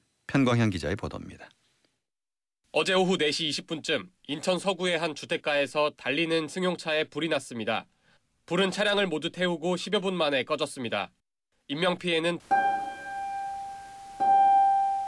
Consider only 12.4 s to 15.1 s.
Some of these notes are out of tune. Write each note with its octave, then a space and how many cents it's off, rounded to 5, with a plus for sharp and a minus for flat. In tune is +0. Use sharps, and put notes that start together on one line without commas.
G5 +15
G5 +10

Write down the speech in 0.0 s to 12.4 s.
편광현 기자의 보도입니다. 어제 오후 4시 20분쯤 인천 서구의 한 주택가에서 달리는 승용차에 불이 났습니다. 불은 차량을 모두 태우고 10여 분 만에 꺼졌습니다. 인명피해는